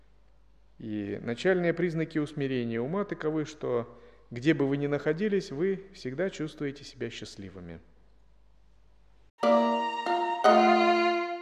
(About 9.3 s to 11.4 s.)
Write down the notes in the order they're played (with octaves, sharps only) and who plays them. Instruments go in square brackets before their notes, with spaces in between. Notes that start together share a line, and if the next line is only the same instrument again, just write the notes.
[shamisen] A#3 E4 D5 [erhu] A#5
[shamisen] F4
[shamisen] A3 D#5 F#5 [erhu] F4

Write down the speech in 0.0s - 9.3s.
И начальные признаки усмирения ума таковы, что где бы вы ни находились, вы всегда чувствуете себя счастливыми.